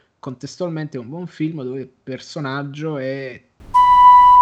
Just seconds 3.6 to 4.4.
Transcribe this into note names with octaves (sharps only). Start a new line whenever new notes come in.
B5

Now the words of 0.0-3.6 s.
contestualmente è un buon film dove il personaggio è